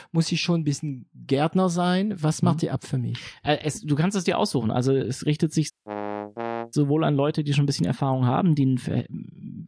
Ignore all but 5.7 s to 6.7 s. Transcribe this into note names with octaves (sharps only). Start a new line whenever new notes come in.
G#2
A#2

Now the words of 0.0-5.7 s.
muss ich schon ein bisschen Gärtner sein? Was macht mhm. die App für mich? Äh, es, du kannst es dir aussuchen. Also es richtet sich